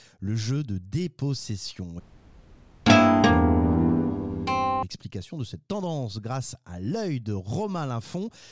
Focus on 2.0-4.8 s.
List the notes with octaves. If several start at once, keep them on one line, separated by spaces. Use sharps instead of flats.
G2 A#3 E4 D#5
E2 A#3
C4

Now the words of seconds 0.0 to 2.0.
le jeu de dépossession.